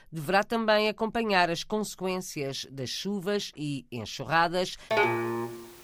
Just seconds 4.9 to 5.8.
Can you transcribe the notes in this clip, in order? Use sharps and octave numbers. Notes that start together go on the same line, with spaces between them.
A3
G#3
A#2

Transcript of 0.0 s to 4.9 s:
deverá também acompanhar as consequências das chuvas e enxurradas